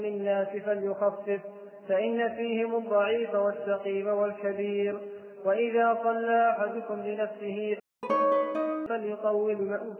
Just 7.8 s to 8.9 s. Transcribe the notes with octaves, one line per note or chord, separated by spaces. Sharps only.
B4
D#4 C#5
B4
D#4 D#5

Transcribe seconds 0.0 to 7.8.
للناس فليخفف فإن فيهم الضعيف والسقيم والكبير. وإذا صلى أحدكم لنفسه